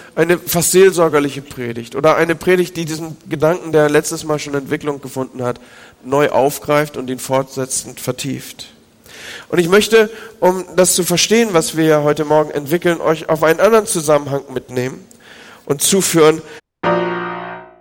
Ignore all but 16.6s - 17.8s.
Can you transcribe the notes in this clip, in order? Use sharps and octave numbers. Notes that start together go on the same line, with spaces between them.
A#1 F3 F#4 D5 A#5 D#6